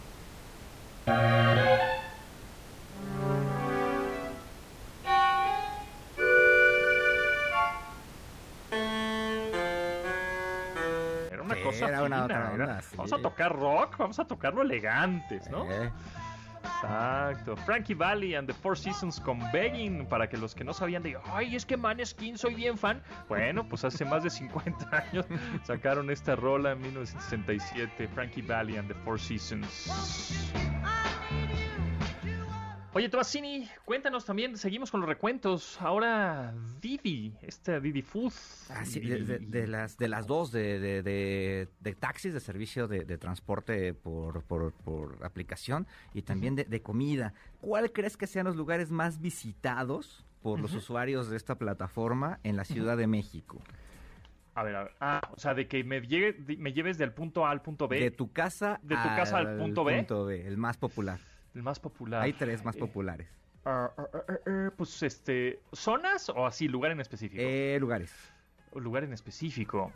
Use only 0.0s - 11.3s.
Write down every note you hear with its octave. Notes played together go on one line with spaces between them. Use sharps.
A#2 C#5 D#5 F5 G5
C5 F#5 G#5
A5
C#3 G3
B3 C#4 G4
E5
F#4 G5
G#4
F#4 A4 B4 D5 F#6
F5 A5 C#6
A3
F3
F#3
E3